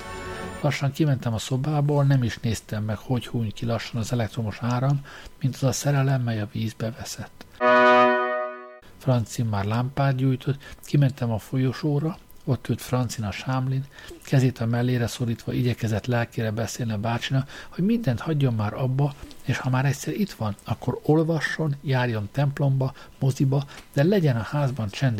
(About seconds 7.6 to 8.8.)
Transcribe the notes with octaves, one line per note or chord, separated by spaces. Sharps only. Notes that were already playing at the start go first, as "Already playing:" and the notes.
Already playing: B3 F#4 D#5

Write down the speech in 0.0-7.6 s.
Lassan kimentem a szobából, nem is néztem meg, hogy húny ki lassan az elektromos áram, mint az a szerelem, mely a vízbe veszett.